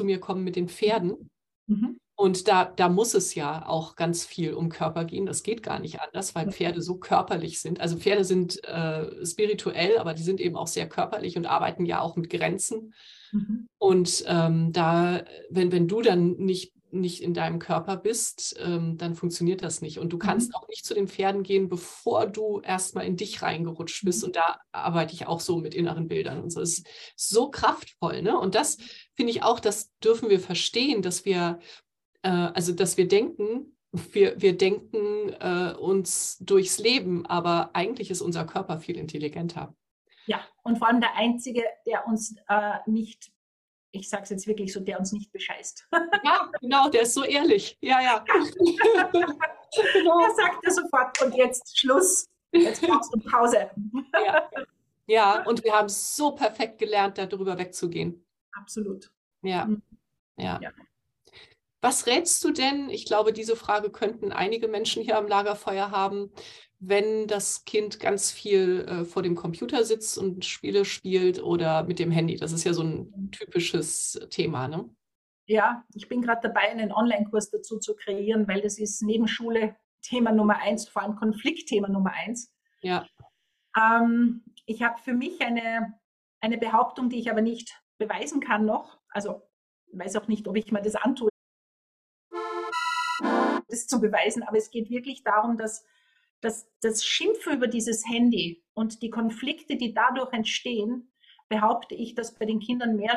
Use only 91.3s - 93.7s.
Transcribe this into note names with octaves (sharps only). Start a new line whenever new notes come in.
F4 A4
B5 E6 F6
G#3 A#3 C4 D4 E4 F4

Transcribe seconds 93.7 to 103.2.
das zu beweisen, aber es geht wirklich darum, dass, dass das Schimpfen über dieses Handy und die Konflikte, die dadurch entstehen, behaupte ich, dass bei den Kindern mehr